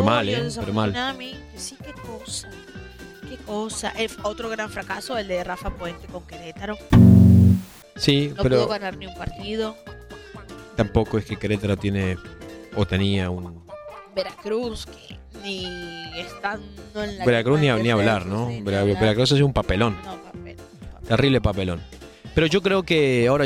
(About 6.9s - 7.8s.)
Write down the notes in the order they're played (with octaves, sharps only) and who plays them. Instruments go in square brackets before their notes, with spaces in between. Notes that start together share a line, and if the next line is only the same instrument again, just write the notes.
[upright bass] F#2 A#2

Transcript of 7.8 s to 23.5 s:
Sí, No pero pudo ganar ni un partido. tampoco es que Querétaro tiene o tenía un... Veracruz, que ni estando en la Veracruz ni, ni hablar, ¿no? sí, ni Vera- hablar. Veracruz es un papelón. No, papel. Terrible papelón. Pero yo creo que ahora